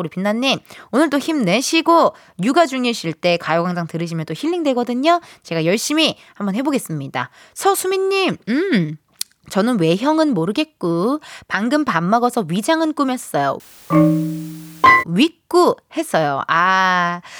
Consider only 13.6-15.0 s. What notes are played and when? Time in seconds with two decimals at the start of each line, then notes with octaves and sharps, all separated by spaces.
13.90 E3 D#4 D5
14.84 C6 B6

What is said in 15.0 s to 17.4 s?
윗 구 했어요. 아,